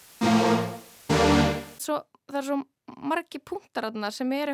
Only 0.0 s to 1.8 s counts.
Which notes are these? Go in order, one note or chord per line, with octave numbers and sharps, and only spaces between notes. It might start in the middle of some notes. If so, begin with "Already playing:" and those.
A2 F3 A#3
D#2 D3 G3 A#3 D4